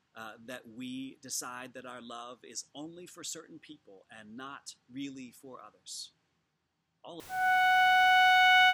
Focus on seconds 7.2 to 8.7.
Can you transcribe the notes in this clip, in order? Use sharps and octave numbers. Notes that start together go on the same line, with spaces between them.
F#5